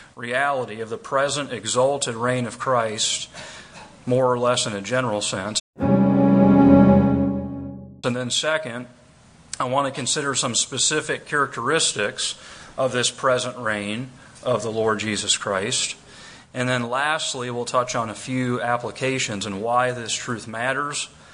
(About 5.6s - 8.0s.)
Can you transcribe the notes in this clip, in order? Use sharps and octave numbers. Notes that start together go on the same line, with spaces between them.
F1 E2 G3 G#3 C#4